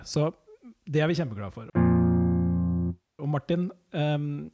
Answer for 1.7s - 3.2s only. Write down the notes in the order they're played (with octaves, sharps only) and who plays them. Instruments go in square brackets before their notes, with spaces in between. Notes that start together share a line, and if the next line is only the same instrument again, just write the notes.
[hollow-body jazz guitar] F2 A#2 F3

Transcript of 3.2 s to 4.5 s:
Og Martin, um,